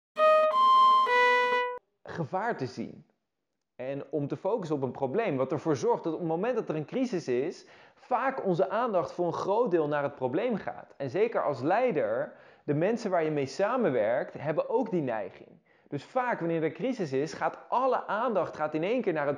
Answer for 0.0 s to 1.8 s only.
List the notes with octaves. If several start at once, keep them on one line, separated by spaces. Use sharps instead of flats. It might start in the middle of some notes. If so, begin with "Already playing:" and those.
D#5
C6
B4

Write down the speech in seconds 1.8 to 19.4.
gevaar te zien. En om te focussen op een probleem. Wat ervoor zorgt dat op het moment dat er een crisis is, vaak onze aandacht voor een groot deel naar het probleem gaat. En zeker als leider, de mensen waar je mee samenwerkt, hebben ook die neiging. Dus vaak wanneer er crisis is, gaat alle aandacht gaat in één keer naar het